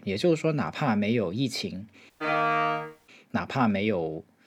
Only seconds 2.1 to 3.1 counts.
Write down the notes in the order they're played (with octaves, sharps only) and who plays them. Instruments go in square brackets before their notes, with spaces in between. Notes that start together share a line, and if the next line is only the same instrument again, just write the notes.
[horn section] D#3 A#3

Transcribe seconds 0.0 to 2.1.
也就是说，哪怕没有疫情，